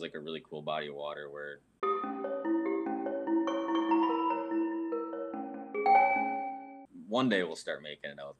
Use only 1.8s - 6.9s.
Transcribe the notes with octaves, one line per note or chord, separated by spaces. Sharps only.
G4 D#6
C#4
C#5
E4
G4
C#4
C#5
E4
C#5 C#6
E4
C#6
E4 A#5
B5
A#4
C#5 A#5
E4
E4
A#4
C#5
C#4
C#4
G#4
G5
C#5 G#5
C#4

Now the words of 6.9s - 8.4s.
one day we'll start making it out